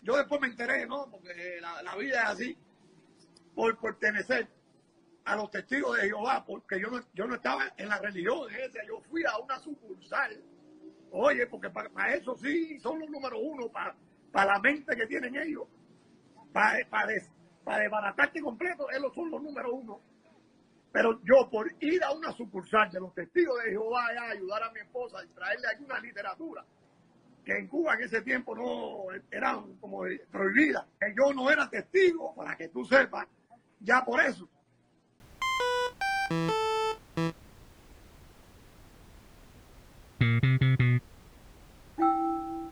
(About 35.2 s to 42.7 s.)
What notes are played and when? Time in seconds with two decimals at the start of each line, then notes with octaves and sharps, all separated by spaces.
35.42 C6
35.60 B4
36.01 G5
36.30 E3
36.49 A4
37.17 E3
40.21 A#2
40.43 C3
40.61 C3
40.79 B2
41.98 D4 E4 F5 G5 E6